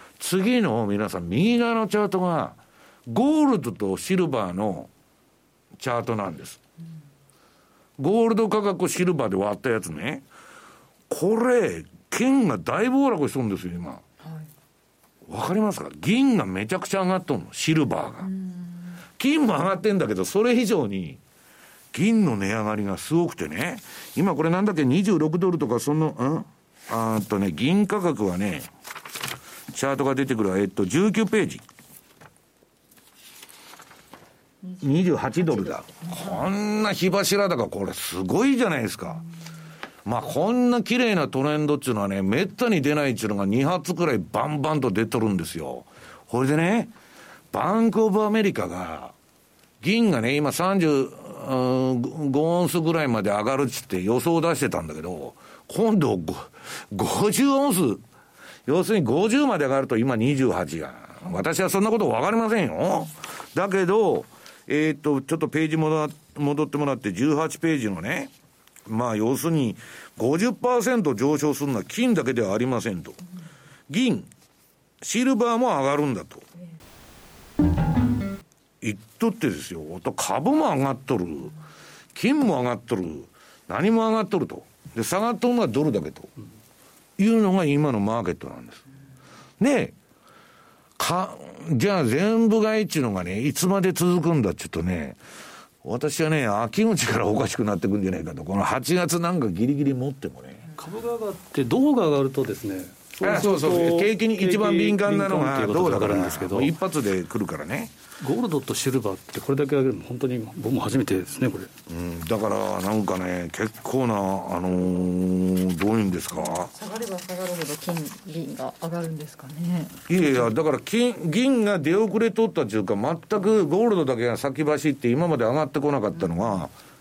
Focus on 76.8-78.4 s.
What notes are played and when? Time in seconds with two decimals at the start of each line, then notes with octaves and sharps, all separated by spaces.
77.59 E2 F3 D4
77.76 E1 G2 D#3
77.96 D2 G#2 A#3 B3
78.21 G3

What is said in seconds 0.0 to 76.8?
次の皆さん、右側のチャートが、ゴールドとシルバーのチャートなんです。ゴールド価格をシルバーで割ったやつね。これ、金が大暴落しとるんですよ、今。わ、はい、かりますか？銀がめちゃくちゃ上がっとんの、シルバーが。金も上がってんだけど、それ以上に、銀の値上がりがすごくてね、今これなんだっけ、26ドルとかその、ん？あーっとね、銀価格はね、チャートが出てくる、えっと、19ページ。28ドルだ。こんな火柱だから、これすごいじゃないですか。まあ、こんな綺麗なトレンドっていうのはね、めったに出ないっていうのが2発くらいバンバンと出とるんですよ。これでね、バンクオブアメリカが、銀がね、今35オンスぐらいまで上がるっつって予想を出してたんだけど、今度 50オンス、要するに50まで上がると今28が。私はそんなことわかりませんよ。だけど、えー、っと、ちょっとページ戻 ってもらって18ページのね、まあ、要するに 50%上昇するのは金だけではありませんと。銀、シルバーも上がるんだと。